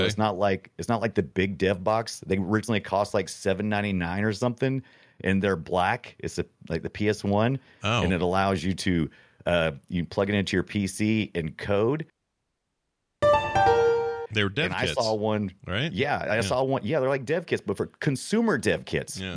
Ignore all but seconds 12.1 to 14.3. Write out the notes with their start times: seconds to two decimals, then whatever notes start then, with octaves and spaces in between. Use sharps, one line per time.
13.22 D5
13.33 A5
13.44 A5
13.55 G5
13.66 A#4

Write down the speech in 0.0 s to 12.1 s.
So it's not like it's not like the big dev box. They originally cost like seven ninety nine or something, and they're black. It's a, like the PS1, Oh. and it allows you to uh, you plug it into your PC and code.